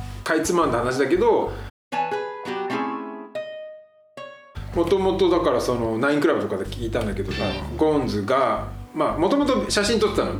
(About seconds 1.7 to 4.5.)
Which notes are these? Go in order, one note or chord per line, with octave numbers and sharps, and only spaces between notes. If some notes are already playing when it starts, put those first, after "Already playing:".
E3 B4 C#5 G#5 A5
G#4 B4
F#3 B3 F#4 G4
A3 C4 C#4 E4 G#4
D#5
C#5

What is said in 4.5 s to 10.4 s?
もともとだからそのナインクラブとかで聞いたんだけど、ゴンズがまあもともと写真撮ってたの。